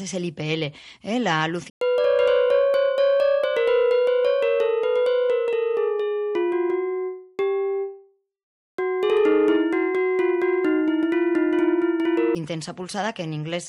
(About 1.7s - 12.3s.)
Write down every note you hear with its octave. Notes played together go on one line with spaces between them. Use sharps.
B4
D5
C#5
B4
C5
C#5
C5
C#5
D5
C5
A#4
B4
B4
C5
C#5
A#4
A4
B4
B4
C5
A#4
A#4
A4
G#4
G#4
F4
F#4
F#4
G4
F#4
G#4
A4
G#4
D#4
E4
F#4
F#4
F4
F#4
D#4
E4
E4
F4
D#4
F4
E4
E4
E4
F4
A#4